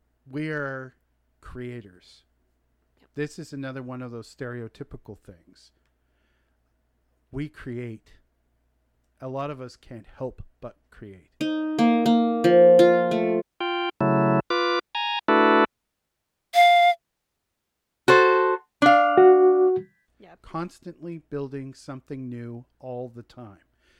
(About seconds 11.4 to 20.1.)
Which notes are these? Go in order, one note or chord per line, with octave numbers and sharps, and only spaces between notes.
D#4
A#3
A#3
F3
F4
A3
F4 G5
C#3 F#3 A3 E4
F4 B4 D6
G#5 A#5
A3 D4 E4 F#4 A4 B4
F5
F#4 A4 C5
D4 F5
F#4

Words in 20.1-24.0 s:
Yep. Constantly building something new all the time.